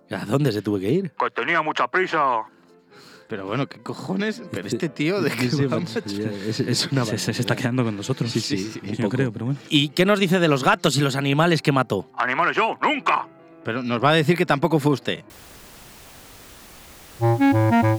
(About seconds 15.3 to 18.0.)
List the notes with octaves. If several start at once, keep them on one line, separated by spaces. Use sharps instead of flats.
A#2
C#4
A2
A#3
A2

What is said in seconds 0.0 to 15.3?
¿A dónde se tuve que ir? Que tenía mucha prisa. Pero bueno, ¿qué cojones? Pero este tío, ¿de qué Sí, va, pues, macho? es, es una Se, está quedando con nosotros. Sí, sí, sí, un yo poco. creo, pero bueno. ¿Y qué nos dice de los gatos y los animales que mató? Animales yo, nunca. Pero nos va a decir que tampoco fue usted.